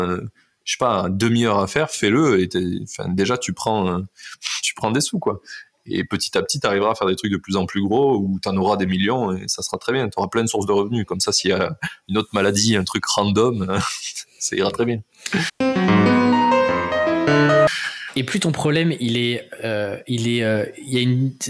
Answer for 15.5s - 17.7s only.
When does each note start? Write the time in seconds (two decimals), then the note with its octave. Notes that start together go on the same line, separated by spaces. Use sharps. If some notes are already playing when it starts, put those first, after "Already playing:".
15.60 C4
15.76 F#3
15.88 G#2
16.06 B3
16.32 A#5
16.51 C5
16.69 F2
16.92 D#5
17.07 E4
17.27 D3
17.49 D#5